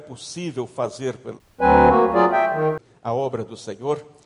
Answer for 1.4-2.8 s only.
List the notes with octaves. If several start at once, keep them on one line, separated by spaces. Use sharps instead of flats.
D2 F#3 C4 B4 G#5
A#3 F#4
F#3 F4 G#4 D5
E5 G5
D#3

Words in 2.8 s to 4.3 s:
a obra do Senhor.